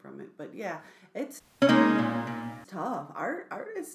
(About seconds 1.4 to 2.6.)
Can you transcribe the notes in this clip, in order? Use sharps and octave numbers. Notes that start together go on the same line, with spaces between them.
C#4
G#3 A#3 D#4
A#2
A#2